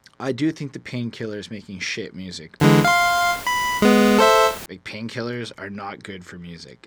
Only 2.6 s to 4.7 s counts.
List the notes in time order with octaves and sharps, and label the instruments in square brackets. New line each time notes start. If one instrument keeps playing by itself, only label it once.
[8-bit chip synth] D3 E3 G#3
F5 C6
B5
G#3 B3
A4 C5 E5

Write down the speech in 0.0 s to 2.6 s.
I do think the painkillers making shit music.